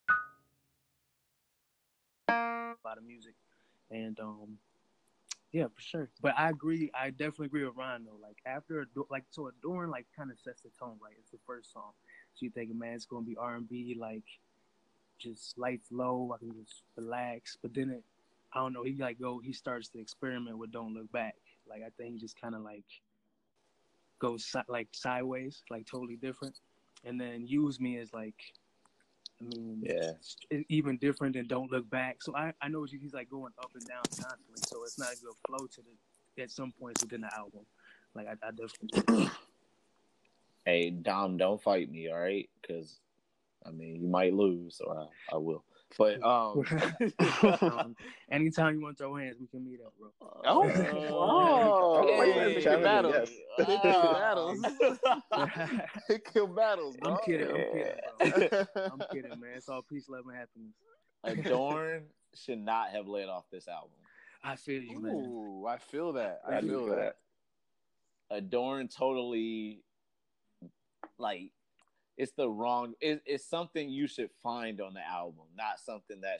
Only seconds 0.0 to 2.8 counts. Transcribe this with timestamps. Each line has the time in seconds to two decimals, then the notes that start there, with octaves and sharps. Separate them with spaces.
0.09 D#6 F#6
2.29 A#3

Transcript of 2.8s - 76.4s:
lot of music. And um, yeah, for sure. But I agree. I definitely agree with Ron though. Like after like so Adorn like kind of sets the tone right. It's the first song, so you think, man, it's gonna be R and B, like just lights low. I can just relax. But then it, I don't know. He like go. He starts to experiment with Don't Look Back. Like I think he just kind of like goes si- like sideways, like totally different. And then Use Me is like, I mean, Yeah. even different than Don't Look Back. So I, I know he's like going up and down constantly. So it's not a good flow to the at some points within the album. Like I, I definitely. Hey, Dom, don't fight me, all right? Because I mean, you might lose, or I, I will. But um, Um, anytime you want to throw hands, we can meet up, bro. Oh, Oh, oh, yeah, pick challenge, battles. yes. Pick battles. Pick your battles, I'm dog. kidding. I'm kidding, bro. I'm kidding, man. It's all peace, love, and happiness. Adorn should not have led off this album. I feel you, man. Ooh, I feel that. I, I feel feel that. Adorn totally like it's the wrong it, it's something you should find on the album not something that